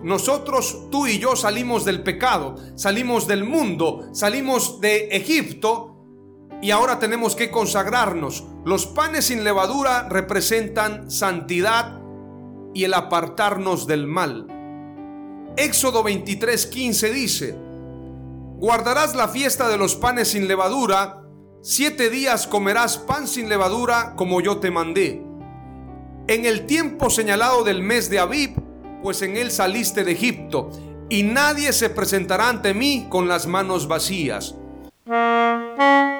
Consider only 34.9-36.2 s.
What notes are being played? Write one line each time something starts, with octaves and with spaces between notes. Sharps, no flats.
A#3
C#4